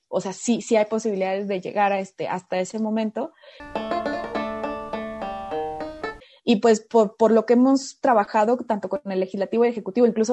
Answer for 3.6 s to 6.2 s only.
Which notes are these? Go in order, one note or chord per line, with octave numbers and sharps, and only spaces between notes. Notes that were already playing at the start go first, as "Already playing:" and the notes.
Already playing: D4
A3
F4
D4
F4
A#4
A3 D4 A4
D4
A3
G3
D#3
D#4
A4